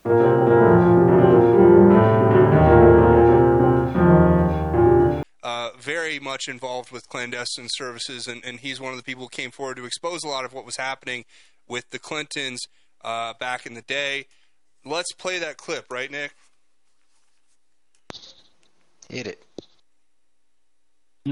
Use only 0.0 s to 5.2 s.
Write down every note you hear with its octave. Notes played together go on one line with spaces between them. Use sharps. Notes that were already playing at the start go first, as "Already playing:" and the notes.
A#2 A#3
C3 C4
C3 C4
A#2 A#3
A2 A3
F2 F3
A#2
C3
D2 D3
C3 C4
A#2 A#3
G3
F2 F3
G2 G3
A2 A3
C3
C3
D2 D3
D2 D3
D#2 D#3
A#2 A#3
A3
A#2 A#3
C4
A#2 A#3
A#2 A#3
C3 C4
C3 C4
F2 F3
D#2 D#3
A#2
C3
D3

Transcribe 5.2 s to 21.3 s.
uh, very much involved with clandestine services, and, and, he's one of the people who came forward to expose a lot of what was happening with the Clintons uh, back in the day. Let's play that clip, right, Nick? Hit it. In